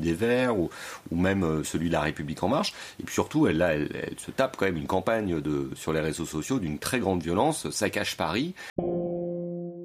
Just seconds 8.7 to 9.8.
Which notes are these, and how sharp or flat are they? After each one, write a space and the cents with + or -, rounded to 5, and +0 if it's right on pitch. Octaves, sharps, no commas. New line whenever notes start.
F3 -10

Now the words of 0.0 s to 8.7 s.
des Verts ou, ou même euh, celui de la République en marche. Et puis surtout, elle, là, elle, se tape quand même une campagne de, sur les réseaux sociaux d'une très grande violence, ça cache Paris.